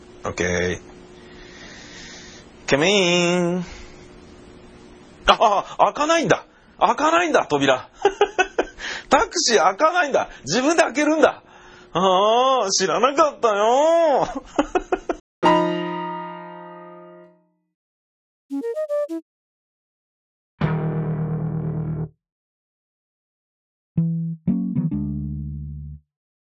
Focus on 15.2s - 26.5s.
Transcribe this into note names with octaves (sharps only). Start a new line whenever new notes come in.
F3 D#4 D#5 A#5 B5
C#4
A#4
D#5
D5
E4
D#1 D#3 E3 G3
E3
F#3 A#3 B3 C#4
D#3 E3 F#3 B3
D2 G#3 D4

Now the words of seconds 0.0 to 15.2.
OK. Come in. あ、あ、開かないんだ。開かないんだ、扉。タクシー開かないんだ。自分で開けるんだ。ああ、知らなかったよ。